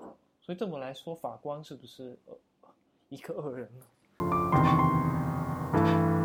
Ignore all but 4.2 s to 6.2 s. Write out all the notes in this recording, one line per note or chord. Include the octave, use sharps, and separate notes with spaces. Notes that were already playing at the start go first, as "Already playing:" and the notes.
Already playing: G1 F2 C#3 F3 A3 C6
D6
F#1 E2 C3 D#3 C6
C#6
C6
G2 E3 A3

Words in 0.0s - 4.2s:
所以这么来说，法官是不是恶一个恶人呢？